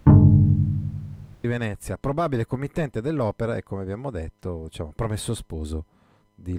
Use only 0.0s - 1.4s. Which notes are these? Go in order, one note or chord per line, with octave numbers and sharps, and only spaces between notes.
F#1 G#2 D3